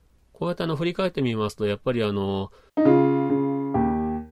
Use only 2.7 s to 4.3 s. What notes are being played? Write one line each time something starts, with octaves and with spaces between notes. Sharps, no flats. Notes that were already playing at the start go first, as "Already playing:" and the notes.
D#4
C#3 F4
C#3
D#2 G4